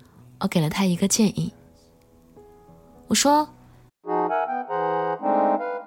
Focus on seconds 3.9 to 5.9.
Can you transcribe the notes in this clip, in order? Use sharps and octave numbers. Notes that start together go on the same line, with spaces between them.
F3 D#4 F#4 G#4
A#4 E5 F#5 G#5
B3 G5
E3 G#4 C5 F#5 A#5
G#3 A3 C4 D4 D#4
B4 F5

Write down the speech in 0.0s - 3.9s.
我给了他一个建议，我说